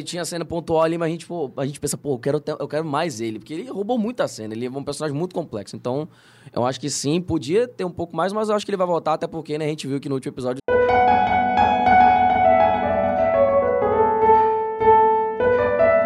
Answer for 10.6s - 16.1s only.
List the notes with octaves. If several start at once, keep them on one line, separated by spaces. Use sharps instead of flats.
B4
F#5
G#5
F#5
G#5
F#5
G#5
F#5
F#5
E5
G#5
F#5
D5
E5
F#5
E5
C#5
C#5
B4
G#4
A4
A4
A4
B4
D5
E5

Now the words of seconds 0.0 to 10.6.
tinha a cena pontual ali, mas a gente, pô, a gente pensa, pô, eu quero, ter- eu quero mais ele, porque ele roubou muita cena, ele é um personagem muito complexo. Então, eu acho que sim, podia ter um pouco mais, mas eu acho que ele vai voltar, até porque, né, a gente viu que no último episódio